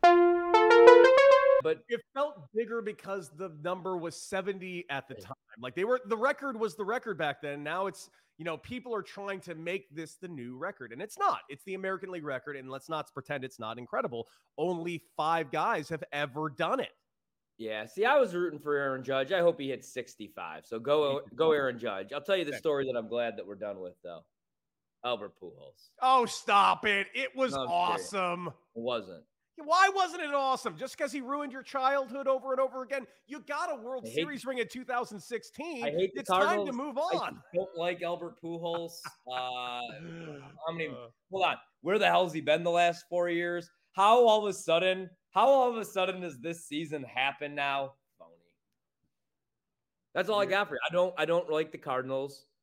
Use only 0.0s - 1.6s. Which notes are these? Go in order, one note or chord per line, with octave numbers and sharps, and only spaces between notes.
F4
A4
A#4
B4
C5
C#5
C5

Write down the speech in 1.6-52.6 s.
But it felt bigger because the number was 70 at the time. Like they were the record was the record back then. Now it's, you know, people are trying to make this the new record and it's not. It's the American League record and let's not pretend it's not incredible. Only 5 guys have ever done it. Yeah, see, I was rooting for Aaron Judge. I hope he hits 65. So go go Aaron Judge. I'll tell you the story that I'm glad that we're done with though. Albert Pujols. Oh, stop it. It was No, awesome. It wasn't. Why wasn't it awesome? Just because he ruined your childhood over and over again? You got a World hate- Series ring in 2016. I hate it's time to Cardinals. move I on. don't like Albert Pujols. Uh, how many? Uh, Hold on. Where the hell's he been the last four years? How all of a sudden? How all of a sudden does this season happen now? Phony. That's all I got for you. I don't. I don't like the Cardinals.